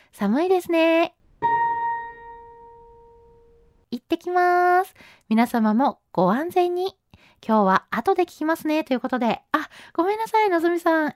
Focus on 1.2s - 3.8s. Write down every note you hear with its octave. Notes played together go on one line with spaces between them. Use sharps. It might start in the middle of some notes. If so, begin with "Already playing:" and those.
A#4 A#5